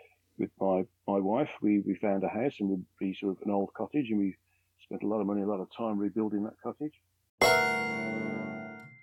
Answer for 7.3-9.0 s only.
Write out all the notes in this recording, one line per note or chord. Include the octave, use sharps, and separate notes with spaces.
G1 A2 A#4 B4 E5 F#5 C#6 C7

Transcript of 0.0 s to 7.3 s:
with my, my wife, we, we found a house and we sort of an old cottage and we spent a lot of money, a lot of time rebuilding that cottage